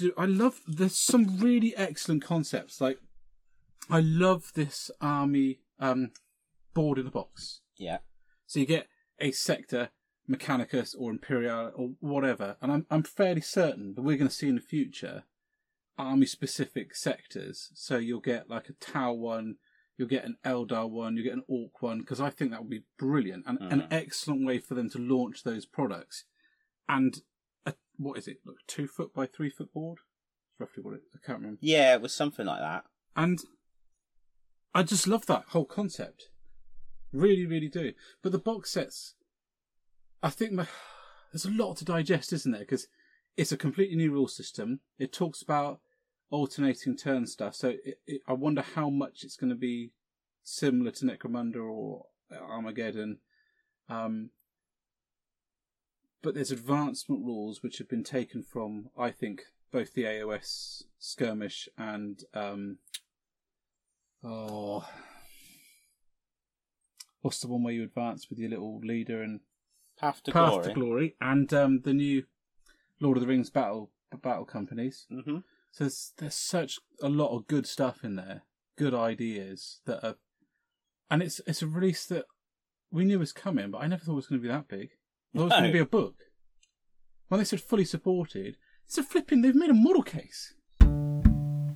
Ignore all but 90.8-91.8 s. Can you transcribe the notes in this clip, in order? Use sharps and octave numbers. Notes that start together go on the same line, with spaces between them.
D3
D3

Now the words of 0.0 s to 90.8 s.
do, I love, there's some really excellent concepts. Like, I love this army, um, board in the box. Yeah. So you get a sector, Mechanicus or Imperial or whatever, and I'm I'm fairly certain that we're going to see in the future army specific sectors. So you'll get like a Tau one, you'll get an Eldar one, you'll get an Orc one, because I think that would be brilliant and an mm. excellent way for them to launch those products. And a, what is it? Look, two foot by three foot board. That's roughly what it. I can't remember. Yeah, it was something like that. And I just love that whole concept. Really, really do. But the box sets, I think my, there's a lot to digest, isn't there? Because it's a completely new rule system. It talks about alternating turn stuff. So it, it, I wonder how much it's going to be similar to Necromunda or Armageddon. Um, but there's advancement rules which have been taken from, I think, both the AOS skirmish and um, oh, what's the one where you advance with your little leader and Path to Path Glory. to Glory and um, the new Lord of the Rings battle battle companies. hmm So there's, there's such a lot of good stuff in there, good ideas that are, and it's it's a release that we knew was coming, but I never thought it was going to be that big. I thought it was going to be a book. When they said fully supported, it's a flipping. They've made a model case.